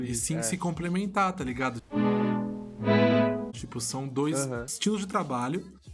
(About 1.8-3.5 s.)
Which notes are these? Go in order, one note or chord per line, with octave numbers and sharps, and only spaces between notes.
B2 G#3 D4
A2 G#3 B3 E4 B4